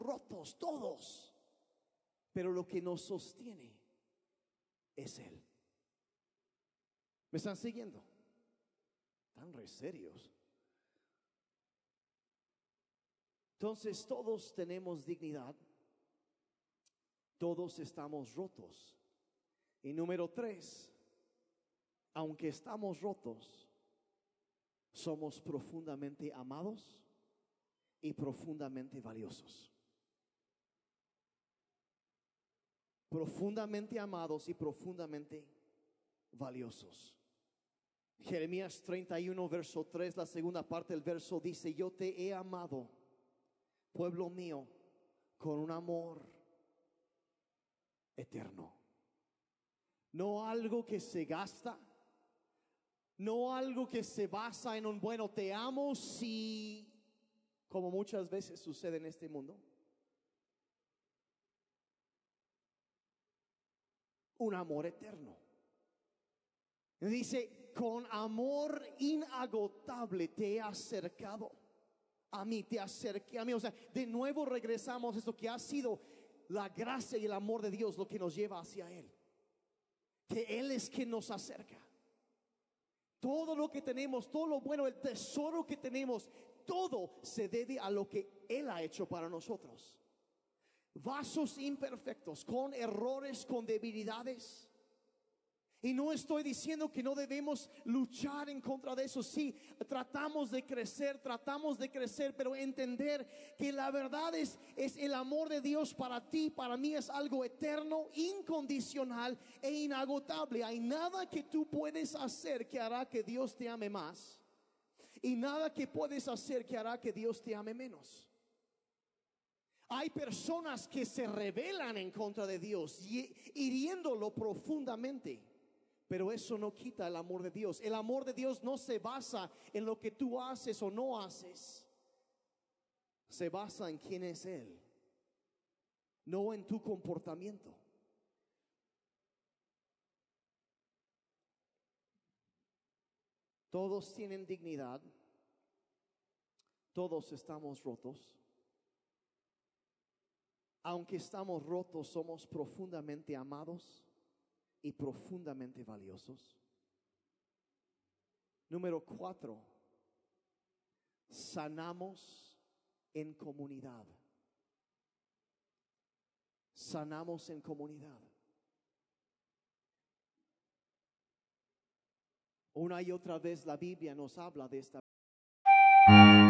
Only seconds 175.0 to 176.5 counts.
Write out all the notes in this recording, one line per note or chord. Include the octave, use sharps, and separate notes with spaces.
G5
G#2 F6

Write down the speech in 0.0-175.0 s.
rotos todos pero lo que nos sostiene es Él. ¿Me están siguiendo? Tan re serios. Entonces todos tenemos dignidad, todos estamos rotos. Y número tres, aunque estamos rotos, somos profundamente amados y profundamente valiosos. profundamente amados y profundamente valiosos. Jeremías 31, verso 3, la segunda parte del verso dice, yo te he amado, pueblo mío, con un amor eterno. No algo que se gasta, no algo que se basa en un bueno, te amo si, como muchas veces sucede en este mundo un amor eterno. Dice, con amor inagotable te he acercado a mí, te acerqué a mí. O sea, de nuevo regresamos a esto que ha sido la gracia y el amor de Dios lo que nos lleva hacia Él. Que Él es quien nos acerca. Todo lo que tenemos, todo lo bueno, el tesoro que tenemos, todo se debe a lo que Él ha hecho para nosotros vasos imperfectos, con errores, con debilidades. Y no estoy diciendo que no debemos luchar en contra de eso. Sí, tratamos de crecer, tratamos de crecer, pero entender que la verdad es, es el amor de Dios para ti, para mí es algo eterno, incondicional e inagotable. Hay nada que tú puedes hacer que hará que Dios te ame más. Y nada que puedes hacer que hará que Dios te ame menos. Hay personas que se rebelan en contra de Dios, hiriéndolo profundamente. Pero eso no quita el amor de Dios. El amor de Dios no se basa en lo que tú haces o no haces. Se basa en quién es Él, no en tu comportamiento. Todos tienen dignidad. Todos estamos rotos aunque estamos rotos, somos profundamente amados y profundamente valiosos. Número cuatro, sanamos en comunidad. Sanamos en comunidad. Una y otra vez la Biblia nos habla de esta